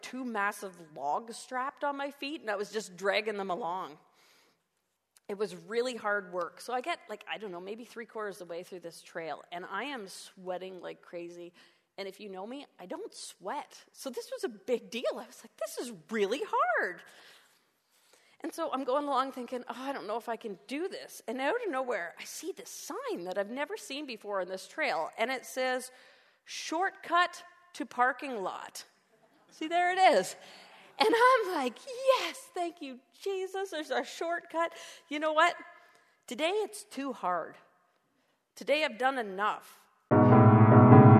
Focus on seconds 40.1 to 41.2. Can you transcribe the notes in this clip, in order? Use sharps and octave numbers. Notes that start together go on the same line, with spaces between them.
G#2 B2
A2
G#2 B2
A2 C#3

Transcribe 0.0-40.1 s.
two massive logs strapped on my feet and I was just dragging them along. It was really hard work. So I get like, I don't know, maybe three quarters of the way through this trail and I am sweating like crazy. And if you know me, I don't sweat. So this was a big deal. I was like, this is really hard. And so I'm going along thinking, oh, I don't know if I can do this. And out of nowhere, I see this sign that I've never seen before on this trail. And it says, shortcut to parking lot. See, there it is. And I'm like, yes, thank you, Jesus. There's a shortcut. You know what? Today it's too hard. Today I've done enough.